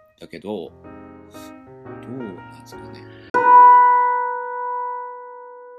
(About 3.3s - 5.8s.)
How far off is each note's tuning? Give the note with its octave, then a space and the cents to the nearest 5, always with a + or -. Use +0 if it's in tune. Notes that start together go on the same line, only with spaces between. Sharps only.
B4 -5 A#5 +0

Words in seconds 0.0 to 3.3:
だけど、どうなんですかね。